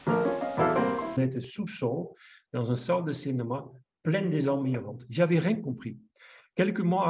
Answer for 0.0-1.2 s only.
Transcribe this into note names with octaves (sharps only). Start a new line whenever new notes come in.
A#1 F3 A3 A#3 A#4 F6
C#4 F4
C#4 D#5 F5
B1 E2 E4 A4 F5 E6
C2 A#3 C4
E4 C6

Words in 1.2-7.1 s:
était sous-sol, dans une salle de cinéma pleine des environnantes. J'avais rien compris. Quelques mois